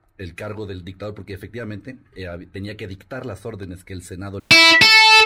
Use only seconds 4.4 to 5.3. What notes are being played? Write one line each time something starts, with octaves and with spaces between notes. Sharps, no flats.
E4
A4